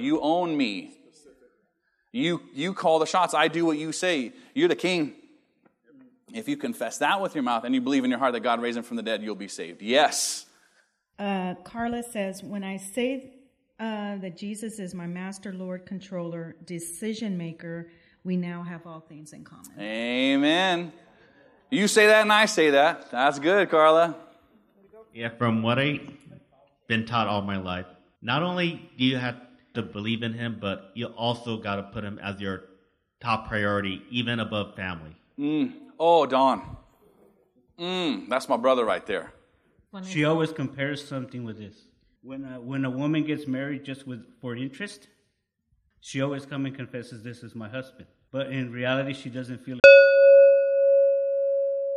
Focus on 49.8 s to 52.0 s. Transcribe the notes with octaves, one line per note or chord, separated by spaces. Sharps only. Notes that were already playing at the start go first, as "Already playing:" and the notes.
C#5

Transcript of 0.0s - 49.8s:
You own me. You, you call the shots. I do what you say. You're the king. If you confess that with your mouth and you believe in your heart that God raised him from the dead, you'll be saved. Yes. Uh, Carla says, when I say uh, that Jesus is my master, Lord, controller, decision maker, we now have all things in common. Amen. You say that and I say that. That's good, Carla. Yeah, from what I've been taught all my life, not only do you have to believe in him, but you also got to put him as your top priority, even above family. Mm. Oh, Don. Mm, that's my brother right there. She always compares something with this. When a, when a woman gets married just with for interest, she always comes and confesses, "This is my husband." But in reality, she doesn't feel